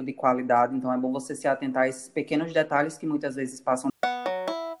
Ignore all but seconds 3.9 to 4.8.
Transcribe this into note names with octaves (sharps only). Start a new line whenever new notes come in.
B3 F#5
F#3
E4